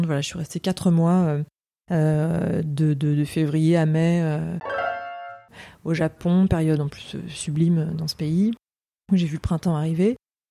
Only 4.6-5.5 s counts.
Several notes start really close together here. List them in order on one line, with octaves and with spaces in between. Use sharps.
A5 C#5 G6 E6 F5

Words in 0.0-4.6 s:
Voilà, je suis restée quatre mois euh, de, de, de, février à mai